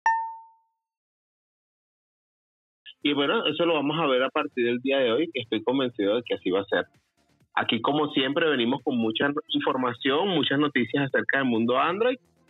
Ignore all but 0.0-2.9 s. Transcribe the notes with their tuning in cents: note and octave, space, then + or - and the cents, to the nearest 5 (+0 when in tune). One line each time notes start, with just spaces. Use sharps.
A5 +45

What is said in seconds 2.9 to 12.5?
Y bueno, eso lo vamos a ver a partir del día de hoy, que estoy convencido de que así va a ser. Aquí, como siempre, venimos con mucha información, muchas noticias acerca del mundo Android.